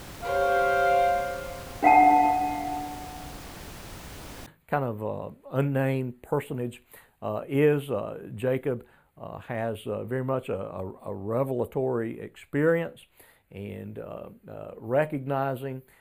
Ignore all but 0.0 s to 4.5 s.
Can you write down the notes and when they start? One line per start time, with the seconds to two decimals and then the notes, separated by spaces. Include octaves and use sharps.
0.23 G4 C5 C#5 F5
1.83 D4 F5 F#5 A5